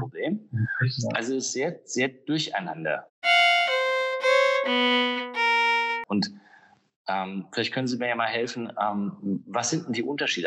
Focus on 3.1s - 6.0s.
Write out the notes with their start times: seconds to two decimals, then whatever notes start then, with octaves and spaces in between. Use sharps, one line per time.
3.25 F5 F#5
3.70 C5
4.21 C5 C#5
4.66 B3
5.35 A#4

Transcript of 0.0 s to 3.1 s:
Problem. Also es ist sehr, sehr durcheinander.